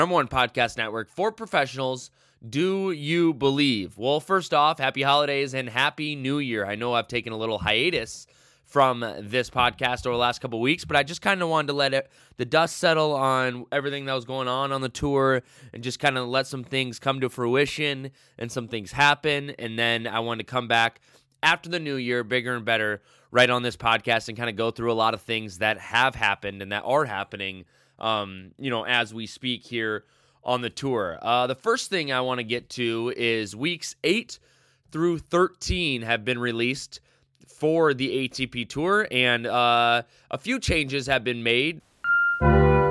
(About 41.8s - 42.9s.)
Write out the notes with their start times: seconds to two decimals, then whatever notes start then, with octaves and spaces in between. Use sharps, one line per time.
42.04 F6
42.41 D2 G3 F4 B4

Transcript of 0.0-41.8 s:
number one podcast network for professionals. Do you believe? Well, first off, happy holidays and happy new year. I know I've taken a little hiatus from this podcast over the last couple weeks, but I just kind of wanted to let it the dust settle on everything that was going on on the tour and just kind of let some things come to fruition and some things happen, and then I wanted to come back after the new year, bigger and better, right on this podcast and kind of go through a lot of things that have happened and that are happening, um, you know, as we speak here on the tour. Uh, the first thing I want to get to is weeks eight through 13 have been released for the ATP Tour, and uh, a few changes have been made.